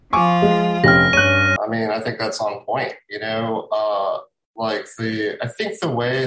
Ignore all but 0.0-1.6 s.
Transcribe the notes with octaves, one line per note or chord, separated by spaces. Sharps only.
F3 F4 G#5 C#6 D6
G#3
F1 C#4 G4 F6 A#6
G2 C#4 C#5 F#6 D#7